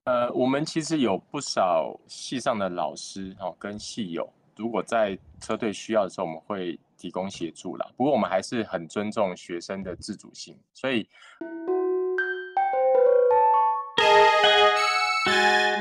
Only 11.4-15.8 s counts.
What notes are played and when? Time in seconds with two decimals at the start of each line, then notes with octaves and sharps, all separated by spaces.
11.41 E4
11.68 F#4
12.18 G6
12.57 G5
12.73 C5
12.95 B4
13.06 C#5
13.31 A5
13.54 C#6
13.98 G#4 A#4 D#5 A5
14.44 F#5 G#5 D#6
14.75 E6 C#7
15.27 G#3 F#4 G#5 A6